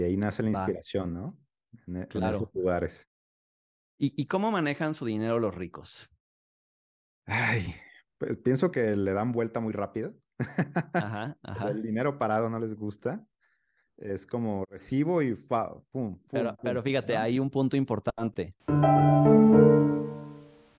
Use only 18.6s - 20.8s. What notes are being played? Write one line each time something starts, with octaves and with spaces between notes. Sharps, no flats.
D3
E5 G5
D3
A3 A4
D3 A#4